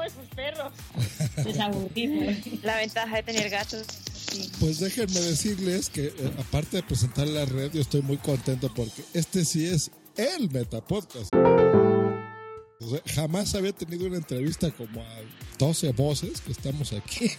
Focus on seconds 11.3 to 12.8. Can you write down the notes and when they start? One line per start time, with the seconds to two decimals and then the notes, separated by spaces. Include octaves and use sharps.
11.33 C3 F3 A4
11.45 A#4
11.58 A4
11.73 A2 G3